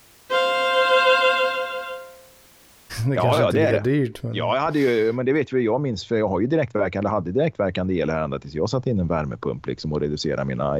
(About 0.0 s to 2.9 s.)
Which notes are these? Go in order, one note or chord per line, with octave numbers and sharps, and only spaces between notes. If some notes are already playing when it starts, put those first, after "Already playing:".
C5 F5